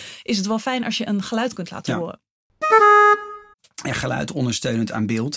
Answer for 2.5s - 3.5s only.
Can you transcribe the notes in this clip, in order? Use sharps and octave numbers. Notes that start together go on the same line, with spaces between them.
D#5
A4
G#4